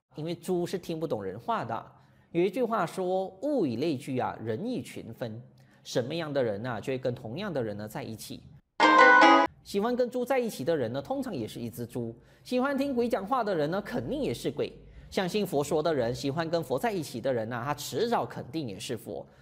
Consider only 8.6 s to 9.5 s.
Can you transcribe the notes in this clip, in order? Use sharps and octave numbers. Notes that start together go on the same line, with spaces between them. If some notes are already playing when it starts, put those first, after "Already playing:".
G#3 A#3 D#4 C5
C4 B4
C#4 E4 G#4